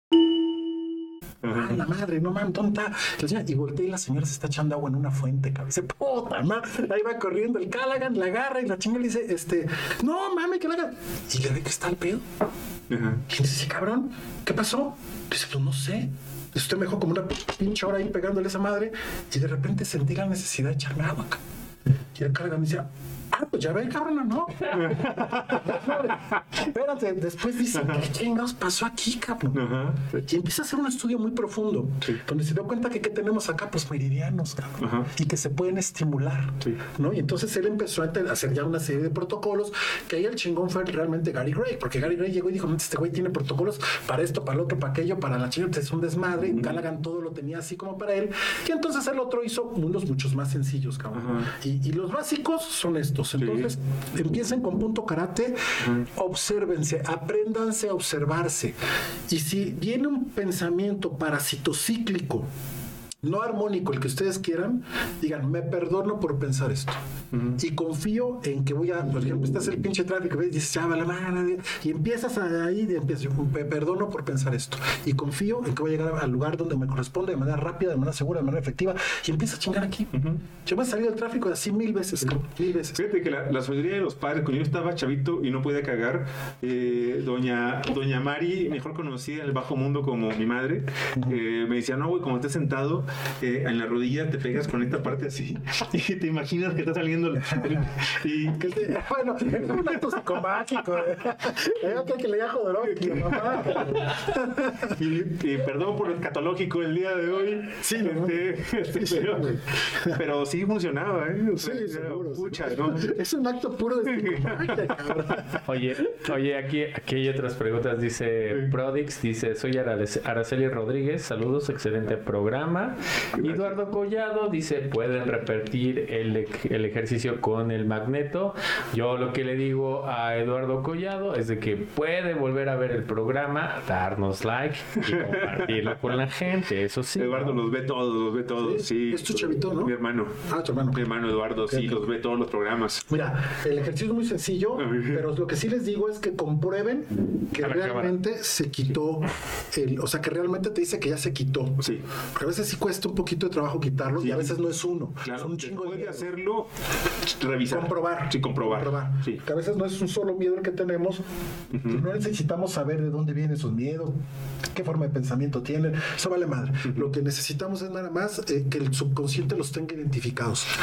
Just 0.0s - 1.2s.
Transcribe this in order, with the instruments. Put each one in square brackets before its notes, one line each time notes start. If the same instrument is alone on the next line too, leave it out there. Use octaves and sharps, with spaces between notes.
[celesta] E4 F#7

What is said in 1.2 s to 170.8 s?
Ay, la madre, no mames, señora- Y voltea y la señora se está echando agua en una fuente, cabrón. Dice, puta, ma. Ahí va corriendo el Callaghan, la agarra y la chinga le dice, este, no mames, que la haga. Y le ve que está el pedo. Ajá. Y dice, sí, cabrón, ¿qué pasó? Pues no sé. Usted me dejó como una pinche hora ahí pegándole esa madre y de repente sentí la necesidad de echarme agua. Y el Callaghan decía, ah, pues ya ve, cabrón, ¿no? Espérate, después dice, ¿qué chingados pasó aquí, cabrón? Ajá. Y empieza a hacer un estudio muy profundo, Sí. donde se dio cuenta que ¿qué tenemos acá? Pues meridianos, cabrón, Ajá. y que se pueden estimular, Sí. ¿no? Y entonces él empezó a hacer ya una serie de protocolos, que ahí el chingón fue realmente Gary Gray, porque Gary Gray llegó y dijo, este güey tiene protocolos para esto, para lo otro, para aquello, para la chingada, es un desmadre, Callaghan todo lo tenía así como para él, y entonces el otro hizo unos muchos más sencillos, cabrón. Y, y los básicos son estos, entonces empiecen con punto karate, obsérvense, apréndanse a observarse. Y si viene un pensamiento parasitocíclico, no armónico, el que ustedes quieran, digan, me perdono por pensar esto. Y confío en que voy a, por ejemplo, estás en el pinche tráfico, ves, dices, ya, vale, madre", y empiezas a- ahí, y empiezas, me perdono por pensar esto. Y confío en que voy a llegar al lugar donde me corresponde de manera rápida, de manera segura, de manera efectiva, y empiezas a chingar aquí. Yo me he salido del tráfico así mil veces, mil veces. Fíjate que la, la sabiduría de los padres, cuando yo estaba chavito y no podía cagar, eh, doña, doña Mari, mejor conocida en el bajo mundo como mi madre, eh, me decía, no, güey, como estés sentado eh, en la rodilla, te pegas con esta parte así y te imaginas que está saliendo el- y Que te- bueno, es un acto psicomágico. ¿eh? Hay otro que le llama Jodorowsky, mamá. Y, y perdón por lo escatológico el día de hoy. Sí, este, este, pero, pero sí funcionaba, ¿eh? O sea, Sí, era seguro. pucha, seguro. ¿no? Es un acto puro de psicomagia, cabrón. Oye, oye, aquí, aquí hay otras preguntas. Dice Prodix, dice, soy Araceli Rodríguez, saludos, excelente programa. Eduardo Collado dice, pueden repetir el, el ejercicio con el magneto. Yo lo que le digo a Eduardo Collado es de que puede volver a ver el programa, darnos like y compartirlo con la gente, eso sí. Eduardo los ve todos, los ve todos, Sí, sí. es tu chavito, ¿no? Mi hermano. Ah, tu hermano. Mi hermano Eduardo, sí, Ok. los ve todos los programas. Mira, el ejercicio es muy sencillo, pero lo que sí les digo es que comprueben que realmente se quitó el, o sea, que realmente te dice que ya se quitó. Sí. Porque a veces sí cuesta un poquito de trabajo quitarlo y a veces no es uno, Claro, son un chingo de hacerlo, revisar. comprobar. Sí, comprobar. Sí. Que a veces no es un solo miedo el que tenemos. No necesitamos saber de dónde vienen esos miedos, qué forma de pensamiento tienen. Eso vale madre. Lo que necesitamos es nada más eh, que el subconsciente los tenga identificados.